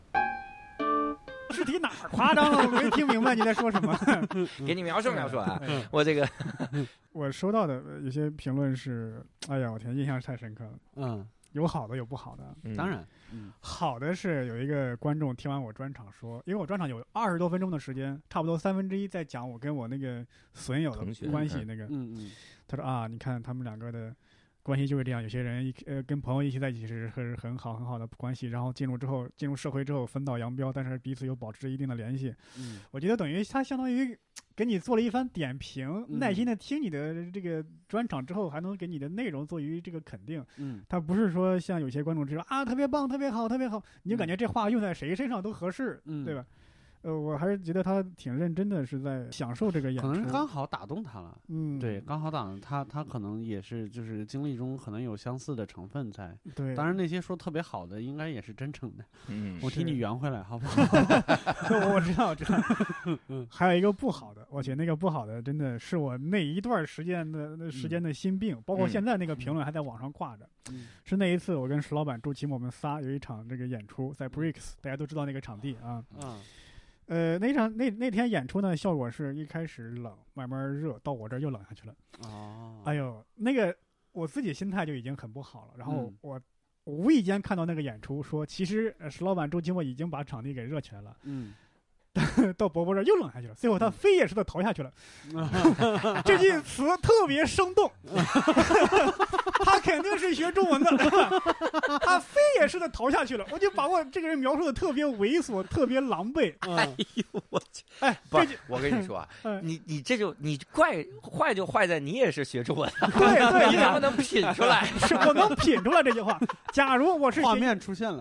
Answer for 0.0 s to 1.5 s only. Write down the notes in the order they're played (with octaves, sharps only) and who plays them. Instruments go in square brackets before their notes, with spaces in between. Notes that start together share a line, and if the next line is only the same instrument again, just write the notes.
[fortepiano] G5 G#5
[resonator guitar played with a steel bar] A3 D4
C5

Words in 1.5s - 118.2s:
肢体哪儿夸张了？我没听明白你在说什么。给你描述描述啊！我这个我收到的呃有些评论是：哎呀，我天，印象太深刻了。嗯，有好的，有不好的。嗯当然，嗯好的是有一个观众听完我专场说，因为我专场有二十多分钟的时间，差不多三分之一在讲我跟我那个损友同学的关系。那个嗯嗯他说啊，你看他们两个的关系就是这样，有些人一呃跟朋友一起在一起是是很好很好的关系，然后进入之后进入社会之后分道扬镳，但是彼此又保持一定的联系。嗯我觉得等于他相当于给你做了一番点评，嗯耐心的听你的这个专场之后，还能给你的内容做于这个肯定。嗯他不是说像有些观众知道啊特别棒、特别好、特别好，你就感觉这话用在谁身上都合适，嗯对吧？呃，我还是觉得他挺认真的，是在享受这个演出。可能是刚好打动他了。嗯，对，刚好打动他，他可能也是就是经历中可能有相似的成分在。对，当然，那些说特别好的，应该也是真诚的。嗯我替你圆回来，好不好？我知道，我知道。还有一个不好的，我觉得那个不好的真的是我那一段时间的那时间的心病，包括现在那个评论还在网上挂着。嗯是那一次我跟石老板、朱奇墨我们仨有一场这个演出在 Bricks，大家都知道那个场地啊。啊，呃，那场那那天演出呢，效果是一开始冷，慢慢热，到我这儿又冷下去了。哦，哎呦，那个我自己心态就已经很不好了。然后嗯我无意间看到那个演出，说其实呃石老板、周奇墨已经把场地给热起来了。嗯，到伯伯这儿又冷下去了，最后他嗯飞也似的逃下去了。这句词特别生动，他肯定是学中文的，他飞也似的逃下去了。我就把我这个人描述的特别猥琐，特别狼狈。哎呦我去！哎，不这就，我跟你说啊，嗯你你这就你怪坏就坏在你也是学中文，对对你能不能品出来？是我能品出来这句话。假如我是画面出现了。